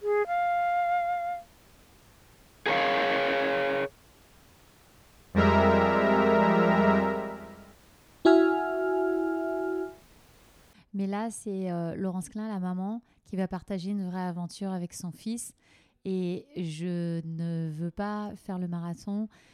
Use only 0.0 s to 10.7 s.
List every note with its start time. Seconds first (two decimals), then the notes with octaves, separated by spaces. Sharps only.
0.01 G#4
0.27 F5
2.66 G#4 A#4 C#5 F5
5.34 F2 G3 G#3 A#4 E5 A#5
8.25 E4 F#4 E5 G#5 F6